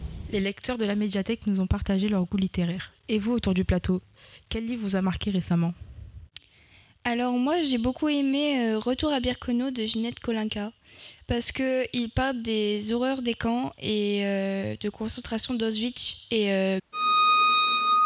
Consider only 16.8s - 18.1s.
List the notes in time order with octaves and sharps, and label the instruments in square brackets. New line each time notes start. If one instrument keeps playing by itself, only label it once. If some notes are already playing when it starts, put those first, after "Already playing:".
[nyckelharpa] D#6